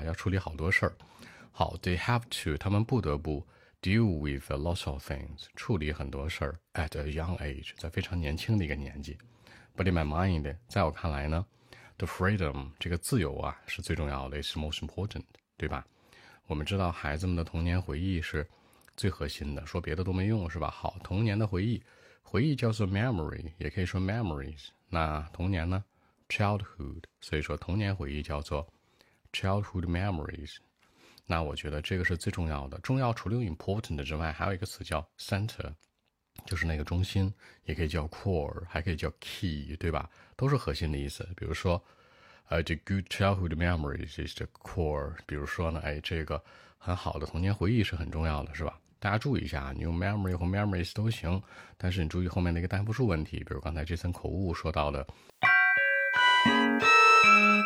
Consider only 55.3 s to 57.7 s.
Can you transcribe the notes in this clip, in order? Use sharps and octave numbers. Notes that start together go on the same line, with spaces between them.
F#5 C#6 F6 G6 B6 D7
C#5
B5 F#6
A#3 C#4 G#4
A4 A#4 E6
G#3 D7 E7